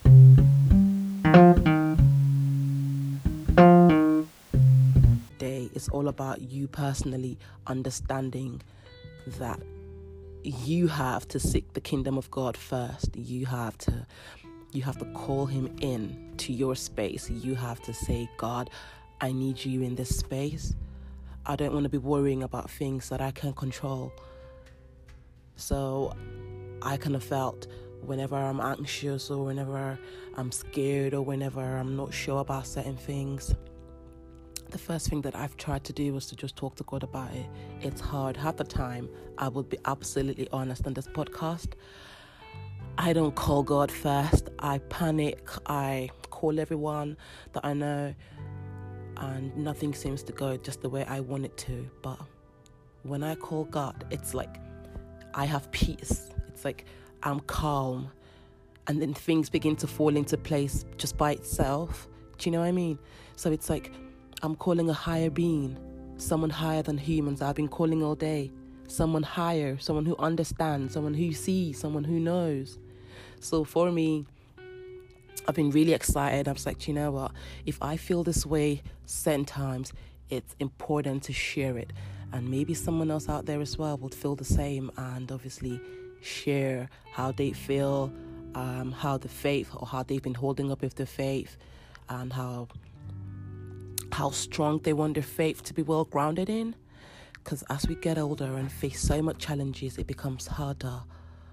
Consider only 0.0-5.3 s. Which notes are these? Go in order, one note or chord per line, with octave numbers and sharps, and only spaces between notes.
C3
C#3
G3
D#3
F3
F3
D#3
C#3
D#3
D#3
F3
D#3
C3
C3
A#2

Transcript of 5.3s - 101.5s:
day, it's all about you personally understanding that you have to seek the kingdom of God first. You have to you have to call him in to your space. You have to say, God, I need you in this space. I don't want to be worrying about things that I can't control. So I kind of felt whenever I'm anxious or whenever I'm scared or whenever I'm not sure about certain things, the first thing that I've tried to do was to just talk to God about it. It's hard. Half the time, I would be absolutely honest on this podcast. I don't call God first. I panic. I call everyone that I know, and nothing seems to go just the way I want it to. But when I call God, it's like I have peace. It's like I'm calm. And then things begin to fall into place just by itself. Do you know what I mean? So it's like I'm calling a higher being, someone higher than humans I've been calling all day. Someone higher, someone who understands, someone who sees, someone who knows. So for me, I've been really excited. I was like, you know what? If I feel this way certain times, it's important to share it. And maybe someone else out there as well would feel the same and obviously share how they feel, um, how the faith or how they've been holding up with the faith, and how how strong they want their faith to be well grounded in. Because as we get older and face so much challenges, it becomes harder